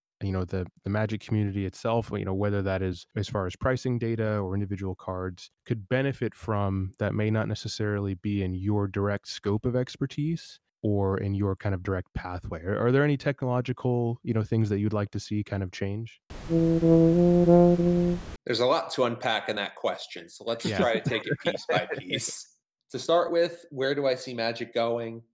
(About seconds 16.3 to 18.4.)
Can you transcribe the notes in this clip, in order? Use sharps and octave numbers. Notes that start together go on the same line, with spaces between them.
E3
E3
F3
F3
F3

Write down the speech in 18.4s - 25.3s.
There's a lot to unpack in that question. So let's yeah. try to take it piece by piece. To start with, where do I see magic going?